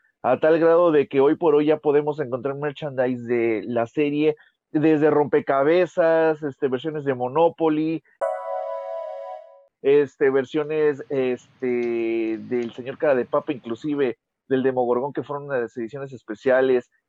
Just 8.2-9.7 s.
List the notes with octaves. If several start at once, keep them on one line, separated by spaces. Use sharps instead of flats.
C#5 D#5 E5 F#5 B5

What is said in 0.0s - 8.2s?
a tal grado de que hoy por hoy ya podemos encontrar merchandise de la serie desde rompecabezas, este, versiones de Monopoly,